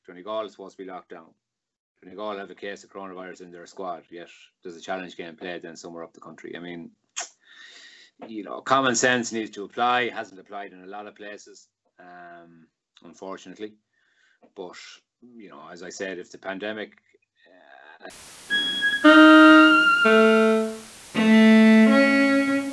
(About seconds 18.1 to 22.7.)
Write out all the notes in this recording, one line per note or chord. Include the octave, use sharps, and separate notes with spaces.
G#6
D#4 F6
A3
A3
C#4